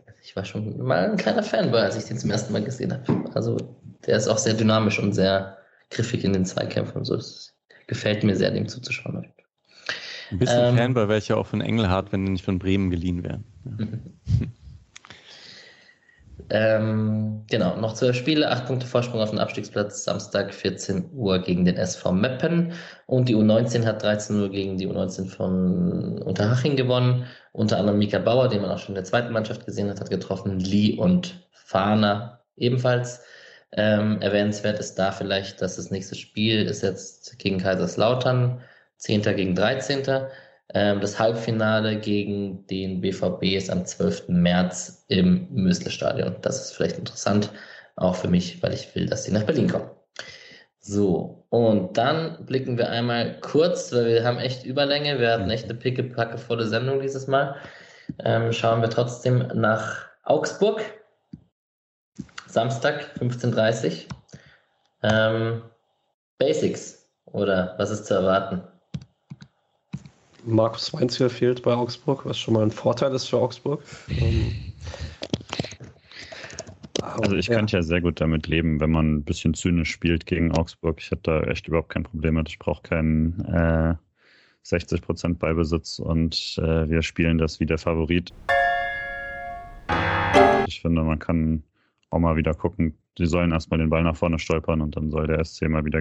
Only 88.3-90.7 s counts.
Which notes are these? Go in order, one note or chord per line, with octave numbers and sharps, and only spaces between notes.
C#5 F5 A6
G1 E2
C3 A3 D4 G4 G#4 F5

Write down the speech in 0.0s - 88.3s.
ich war schon mal ein kleiner Fanboy, als ich den zum ersten Mal gesehen habe. Also der ist auch sehr dynamisch und sehr griffig in den Zweikämpfen so. Es gefällt mir sehr, dem zuzuschauen. Ein bisschen ähm, Fanboy wäre ich ja auch von Engelhardt, wenn die nicht von Bremen geliehen wären. Ja. Ähm, genau, noch zwölf Spiele, acht Punkte Vorsprung auf den Abstiegsplatz, Samstag 14 Uhr gegen den SV Meppen und die U19 hat 13 Uhr gegen die U19 von Unterhaching gewonnen. Unter anderem Mika Bauer, den man auch schon in der zweiten Mannschaft gesehen hat, hat getroffen, Lee und Fahner ebenfalls. Ähm, erwähnenswert ist da vielleicht, dass das nächste Spiel ist jetzt gegen Kaiserslautern, 10. gegen 13. Ähm, das Halbfinale gegen den BVB ist am 12. März im Mösle-Stadion. Das ist vielleicht interessant, auch für mich, weil ich will, dass sie nach Berlin kommen. So, und dann blicken wir einmal kurz, weil wir haben echt Überlänge, wir hatten echt eine picke-packe volle Sendung dieses Mal. Ähm, schauen wir trotzdem nach Augsburg. Samstag, 15.30 Uhr. Ähm, Basics, oder was ist zu erwarten? Markus Weinziel fehlt bei Augsburg, was schon mal ein Vorteil ist für Augsburg. Ähm, Also ich ja. könnte ja sehr gut damit leben, wenn man ein bisschen zynisch spielt gegen Augsburg. Ich hätte da echt überhaupt kein Problem mit. Ich brauche keinen äh, 60 Prozent Ballbesitz und äh, wir spielen das wie der Favorit.